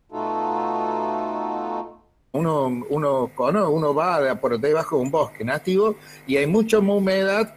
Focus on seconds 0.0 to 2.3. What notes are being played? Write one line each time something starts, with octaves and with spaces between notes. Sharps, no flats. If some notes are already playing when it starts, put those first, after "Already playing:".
B2 A3 D#4 F4 F#4 A4